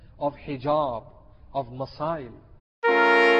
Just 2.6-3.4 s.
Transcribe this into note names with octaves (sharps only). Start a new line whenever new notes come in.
A3 C#4 F4 A#4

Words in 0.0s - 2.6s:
of hijab, of masail.